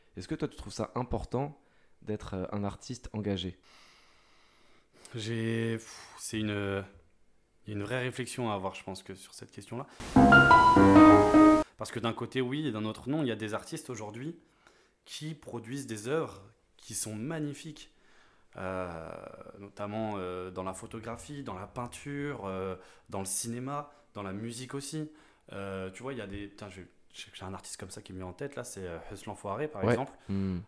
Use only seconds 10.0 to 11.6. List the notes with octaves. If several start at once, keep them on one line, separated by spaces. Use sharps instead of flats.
C#2
F6
B5
G2
D#4
G#4
D#4